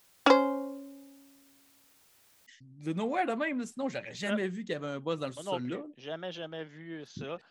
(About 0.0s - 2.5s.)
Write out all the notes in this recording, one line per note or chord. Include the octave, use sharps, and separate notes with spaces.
C#4 C5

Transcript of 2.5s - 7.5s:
De nowhere de même. Sinon, j'aurais jamais vu qu'il y avait un boss dans le Moi non sol là. plus. Jamais, jamais vu ça.